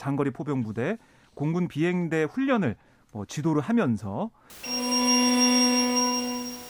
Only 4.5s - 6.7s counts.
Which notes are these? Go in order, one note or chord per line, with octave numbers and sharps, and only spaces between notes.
B3 F7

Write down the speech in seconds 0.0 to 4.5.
장거리 포병 부대, 공군 비행대 훈련을 뭐 지도를 하면서